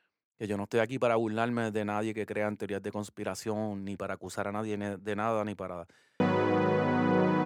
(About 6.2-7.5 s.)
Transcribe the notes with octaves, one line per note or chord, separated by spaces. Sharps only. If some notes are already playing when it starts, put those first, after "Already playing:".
Already playing: G#2 D#3 F#3 B3 B4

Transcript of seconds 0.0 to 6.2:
que yo no estoy aquí para burlarme de nadie que crea en teorías de conspiración, ni para acusar a nadie de nada, ni para...